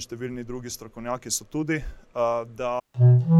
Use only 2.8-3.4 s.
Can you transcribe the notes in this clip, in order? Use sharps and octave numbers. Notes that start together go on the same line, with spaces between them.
B2
E3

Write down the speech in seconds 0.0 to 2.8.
številni drugi strokovnjaki so tudi, da